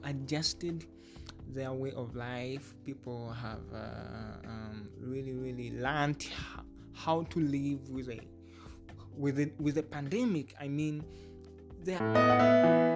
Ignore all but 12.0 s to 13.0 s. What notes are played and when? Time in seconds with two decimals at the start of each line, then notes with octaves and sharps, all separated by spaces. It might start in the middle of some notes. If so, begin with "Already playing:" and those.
Already playing: A2
12.14 B3 D#5
12.30 F#5
12.39 B3 E5
12.63 E3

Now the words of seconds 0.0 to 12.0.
adjusted their way of life. People have uh, um, really, really learned how to live with a with the, with a pandemic. I mean, there